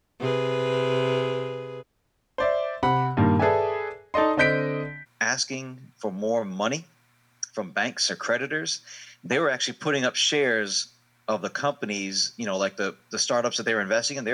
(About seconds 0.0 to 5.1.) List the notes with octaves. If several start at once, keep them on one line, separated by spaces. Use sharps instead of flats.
C3 G#4 B4
C5 D5 E5
C3 F#5 B5
G2 A#2 D#3
G#4 A4 B4 D5 E5 G#5
D#4 A4 D5 D#5 C6
D3 C4 D#5 G6 B6 D7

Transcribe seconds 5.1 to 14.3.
asking for more money from banks or creditors, they were actually putting up shares of the companies, you know, like the, the startups that they were investing in, they